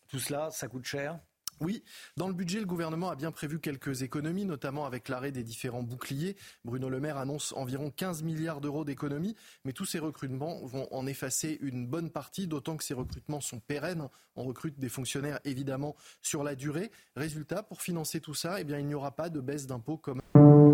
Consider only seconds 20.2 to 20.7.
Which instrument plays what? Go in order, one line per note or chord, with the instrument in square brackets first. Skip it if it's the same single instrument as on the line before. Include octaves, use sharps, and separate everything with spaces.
[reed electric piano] D3